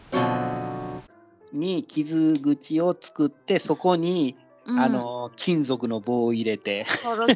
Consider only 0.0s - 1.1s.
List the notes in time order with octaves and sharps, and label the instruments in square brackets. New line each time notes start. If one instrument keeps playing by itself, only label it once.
[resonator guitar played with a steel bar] B2 D3 F3 F#3 C4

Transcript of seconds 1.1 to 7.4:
に傷口を作ってそこに、うんあの金属の棒を入れて。